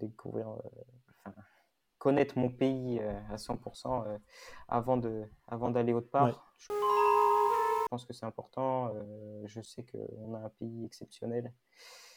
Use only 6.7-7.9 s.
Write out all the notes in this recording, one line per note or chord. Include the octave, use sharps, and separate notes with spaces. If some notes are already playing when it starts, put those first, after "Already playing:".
Already playing: G#4
C6
B5
A#5
B5
A#4
A4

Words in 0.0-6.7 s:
de découvrir, connaître mon pays à 100% avant de, avant d'aller autre part. Je